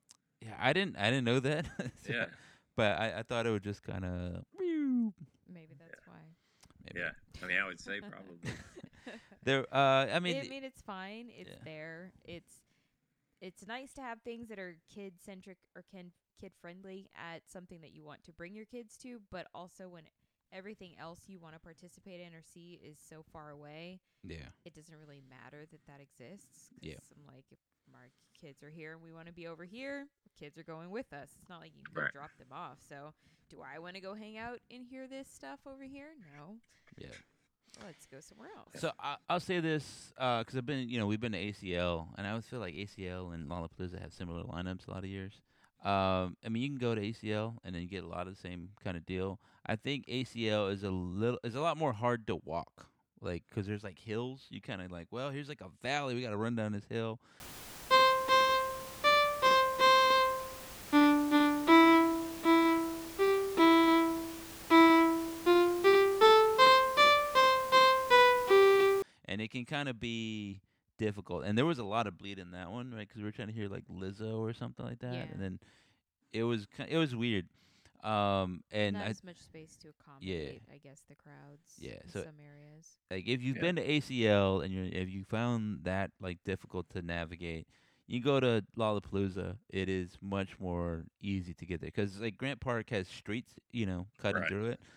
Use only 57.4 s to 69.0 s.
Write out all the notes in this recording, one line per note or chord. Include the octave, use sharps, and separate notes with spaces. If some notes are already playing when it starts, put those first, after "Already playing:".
C5
C5
D5
C5
C5
D4
D4
E4
E4
G4
E4
E4
F4
G4
A4
C5
D5
C5
C5
B4
G4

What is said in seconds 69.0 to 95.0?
and it can kind of be difficult. And there was a lot of bleed in that one, right? Because we were trying to hear like Lizzo or something like that, Yeah. and then it was ki- it was weird. Um, and not I, as much space to accommodate, yeah. I guess, the crowds. Yeah, in so- some areas. like if you've Yeah. been to ACL and you if you found that like difficult to navigate, you go to Lollapalooza. It is much more easy to get there because like Grant Park has streets, you know, cutting Right. through it,